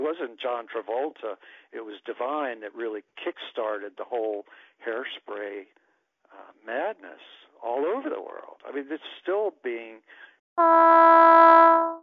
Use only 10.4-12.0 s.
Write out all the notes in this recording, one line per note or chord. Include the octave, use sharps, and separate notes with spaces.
E4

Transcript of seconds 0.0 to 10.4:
it wasn't John Travolta; it was Divine that really kick-started the whole hairspray uh, madness all over the world. I mean, it's still being